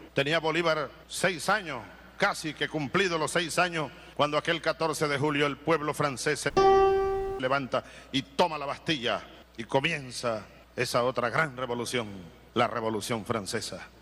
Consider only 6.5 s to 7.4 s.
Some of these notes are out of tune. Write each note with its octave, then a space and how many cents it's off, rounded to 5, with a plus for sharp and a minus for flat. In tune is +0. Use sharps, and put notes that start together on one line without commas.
G4 -15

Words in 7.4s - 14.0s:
levanta y toma la Bastilla y comienza esa otra gran revolución, la revolución francesa.